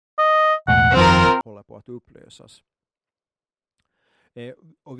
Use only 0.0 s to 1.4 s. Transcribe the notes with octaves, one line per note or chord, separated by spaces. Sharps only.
D#5
E1 B1 A2 F#5
G1 F2 D#3 C4 F4 A#4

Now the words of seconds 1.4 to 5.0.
håller på att upplösas. Eh, och